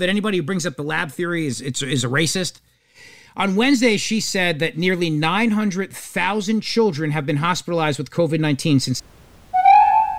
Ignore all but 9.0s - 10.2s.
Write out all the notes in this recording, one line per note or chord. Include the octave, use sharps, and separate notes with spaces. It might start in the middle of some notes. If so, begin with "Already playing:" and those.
F#5
G5
G#5
A5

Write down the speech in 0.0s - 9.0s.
that anybody who brings up the lab theory is, is a racist. On Wednesday, she said that nearly 900,000 children have been hospitalized with COVID 19 since